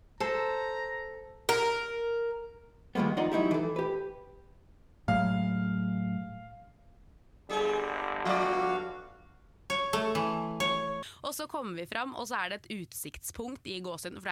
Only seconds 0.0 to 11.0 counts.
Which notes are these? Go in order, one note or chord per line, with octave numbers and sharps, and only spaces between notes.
A4 C5 A#5
A#4
D#3 G3 G#3 A#3 B3
F2 D#4 D5 F#5 A#5 C6
F#3 D#4 E4 G4
E3 A4
G4 B4
A2 F#3 G#3 F5
G1 G3 G#4
F3 F#4 D5 F5
C#5
A3
E3
C#5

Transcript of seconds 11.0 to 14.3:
Og så kommer vi fram, og så er det et utsiktspunkt i gåsehuden, for det